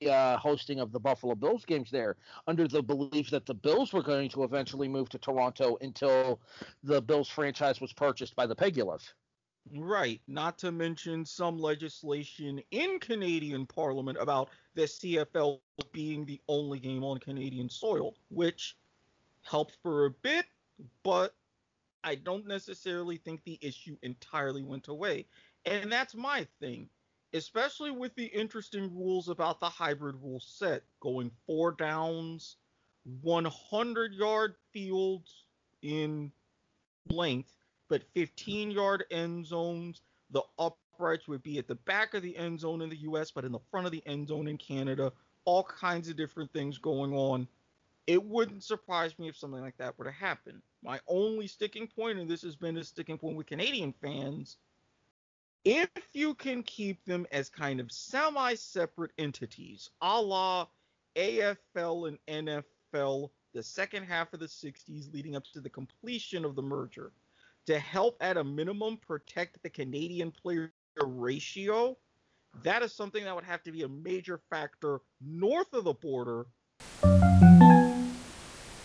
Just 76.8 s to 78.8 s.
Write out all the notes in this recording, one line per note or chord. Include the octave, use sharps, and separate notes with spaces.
F#2 D5
F#2 F5
F3 F#5
B3 A5
G#5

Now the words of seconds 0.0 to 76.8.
uh, hosting of the Buffalo Bills games there, under the belief that the Bills were going to eventually move to Toronto until the Bills franchise was purchased by the Pegulas. Right, not to mention some legislation in Canadian Parliament about the CFL being the only game on Canadian soil, which helped for a bit, but I don't necessarily think the issue entirely went away. And that's my thing, especially with the interesting rules about the hybrid rule set, going four downs, 100 yard fields in length, but 15 yard end zones The uprights would be at the back of the end zone in the US, but in the front of the end zone in Canada. All kinds of different things going on. It wouldn't surprise me if something like that were to happen. My only sticking point, and this has been a sticking point with Canadian fans, if you can keep them as kind of semi separate entities, a la AFL and NFL, the second half of the 60s leading up to the completion of the merger, to help at a minimum protect the Canadian player ratio, that is something that would have to be a major factor north of the border